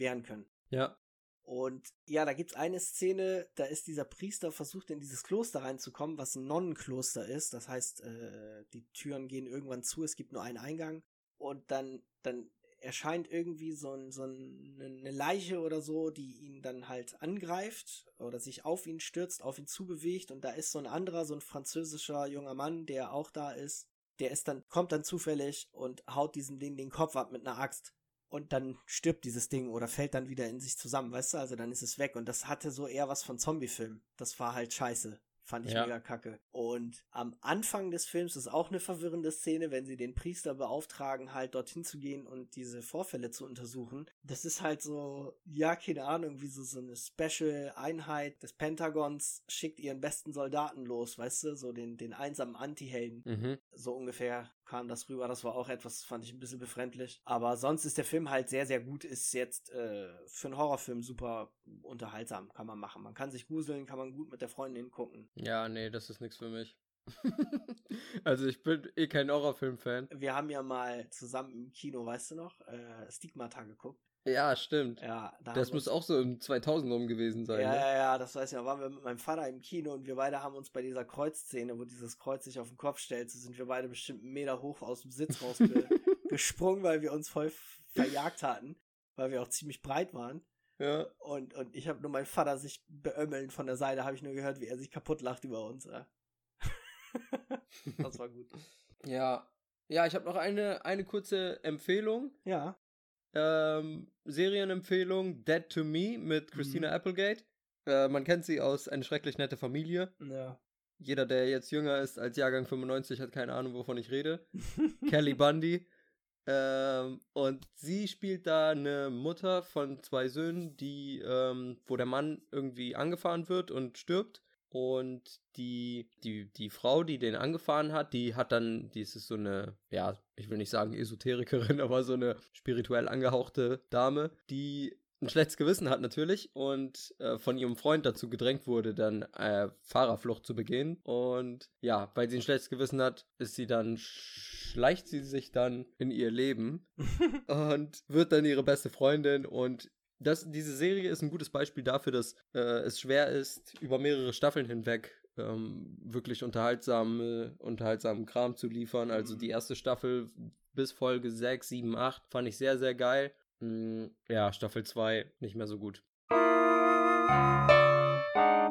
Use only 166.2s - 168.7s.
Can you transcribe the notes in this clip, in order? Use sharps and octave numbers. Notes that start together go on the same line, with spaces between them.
A#3 E4 F4 D#6
C#2 C#3 F#5
D5 C#6 E6
G#3 D4 D#4 F#5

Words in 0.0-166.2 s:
wehren können. Ja. Und ja, da gibt's eine Szene, da ist dieser Priester versucht, in dieses Kloster reinzukommen, was ein Nonnenkloster ist. Das heißt, äh, die Türen gehen irgendwann zu, es gibt nur einen Eingang. Und dann, dann erscheint irgendwie so, ein, so eine Leiche oder so, die ihn dann halt angreift oder sich auf ihn stürzt, auf ihn zubewegt und da ist so ein anderer, so ein französischer junger Mann, der auch da ist, der ist dann, kommt dann zufällig und haut diesem Ding den Kopf ab mit einer Axt. Und dann stirbt dieses Ding oder fällt dann wieder in sich zusammen, weißt du? Also dann ist es weg. Und das hatte so eher was von Zombie-Film. Das war halt scheiße. Fand ich ja. mega kacke. Und am Anfang des Films ist auch eine verwirrende Szene, wenn sie den Priester beauftragen, halt dorthin zu gehen und diese Vorfälle zu untersuchen. Das ist halt so, ja, keine Ahnung, wie so, so eine Special-Einheit des Pentagons schickt ihren besten Soldaten los, weißt du, so den, den einsamen Anti-Helden. Mhm. So ungefähr kam das rüber. Das war auch etwas, fand ich ein bisschen befremdlich. Aber sonst ist der Film halt sehr, sehr gut. Ist jetzt äh, für einen Horrorfilm super unterhaltsam. Kann man machen. Man kann sich gruseln, kann man gut mit der Freundin gucken. Ja, nee, das ist nichts für mich. also ich bin eh kein Horrorfilm-Fan. Wir haben ja mal zusammen im Kino, weißt du noch, äh, Stigmata geguckt. Ja, stimmt. Ja, da das muss auch so im 2000 rum gewesen sein. Ja, ne? ja, ja, das weiß ich noch. Waren wir mit meinem Vater im Kino und wir beide haben uns bei dieser Kreuzszene, wo dieses Kreuz sich auf den Kopf stellt, so sind wir beide bestimmt einen Meter hoch aus dem Sitz rausgesprungen, weil wir uns voll verjagt hatten, weil wir auch ziemlich breit waren. Ja. Und, und ich habe nur meinen Vater sich beömmeln von der Seite, habe ich nur gehört, wie er sich kaputt lacht über uns. Ja. das war gut. Ja. Ja, ich habe noch eine, eine kurze Empfehlung. Ja ähm, Serienempfehlung Dead to Me mit Christina mhm. Applegate. Äh, man kennt sie aus Eine schrecklich nette Familie. Ja. Jeder, der jetzt jünger ist als Jahrgang 95, hat keine Ahnung, wovon ich rede. Kelly Bundy. Ähm, und sie spielt da eine Mutter von zwei Söhnen, die, ähm, wo der Mann irgendwie angefahren wird und stirbt. Und die, die, die Frau, die den angefahren hat, die hat dann, die ist so eine, ja, ich will nicht sagen Esoterikerin, aber so eine spirituell angehauchte Dame, die ein schlechtes Gewissen hat natürlich und äh, von ihrem Freund dazu gedrängt wurde, dann äh, Fahrerflucht zu begehen. Und ja, weil sie ein schlechtes Gewissen hat, ist sie dann, schleicht sie sich dann in ihr Leben und wird dann ihre beste Freundin und das, diese Serie ist ein gutes Beispiel dafür, dass äh, es schwer ist, über mehrere Staffeln hinweg ähm, wirklich unterhaltsame, unterhaltsamen Kram zu liefern. Also die mhm. erste Staffel bis Folge 6, 7, 8 fand ich sehr, sehr geil. Mm, ja, Staffel 2 nicht mehr so gut.